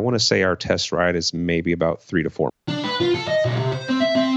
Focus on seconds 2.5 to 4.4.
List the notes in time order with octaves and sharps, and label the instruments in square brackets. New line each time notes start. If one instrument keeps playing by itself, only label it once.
[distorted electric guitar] D4
B4
F4
A4
D#5
B1
C3
C5
C4
E5
C4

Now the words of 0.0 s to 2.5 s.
want to say our test ride is maybe about three to four